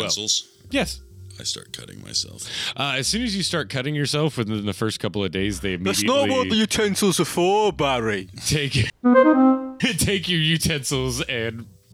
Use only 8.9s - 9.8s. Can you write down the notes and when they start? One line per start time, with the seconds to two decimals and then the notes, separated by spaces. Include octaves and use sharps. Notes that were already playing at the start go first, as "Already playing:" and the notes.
9.05 B3
9.15 C5
9.24 D#4
9.34 C4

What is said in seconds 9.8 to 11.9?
take your utensils and